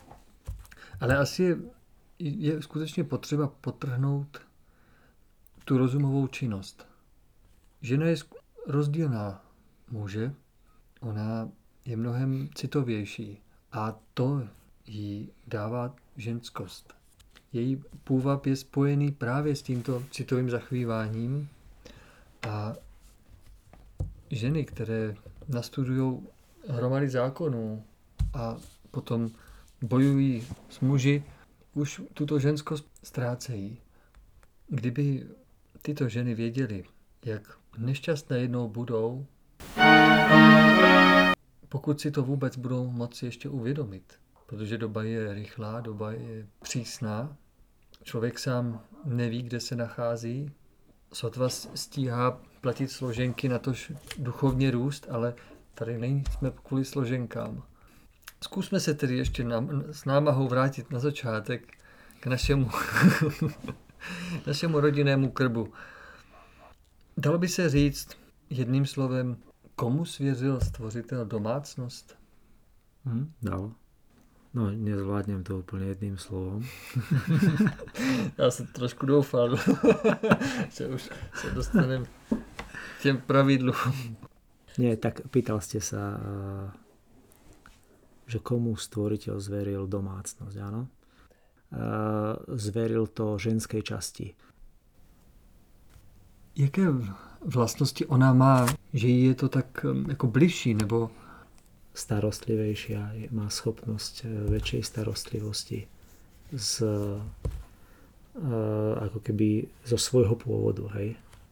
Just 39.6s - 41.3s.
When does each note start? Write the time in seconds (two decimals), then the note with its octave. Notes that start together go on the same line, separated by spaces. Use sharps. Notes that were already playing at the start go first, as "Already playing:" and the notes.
39.78 D#3 A3 D#4 F#5
40.27 D#3 A3 D#4 D#5
40.76 F#3 C#4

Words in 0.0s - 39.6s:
ale asi je, je skutečně potřeba potrhnout tu rozumovou činnost. Žena je rozdílná muže, ona je mnohem citovější a to jí dává ženskost. Její půvab je spojený právě s tímto citovým zachvíváním a ženy, které nastudují hromady zákonů a potom bojují s muži, už tuto ženskost ztrácejí. Kdyby tyto ženy věděly, jak nešťastné jednou budou,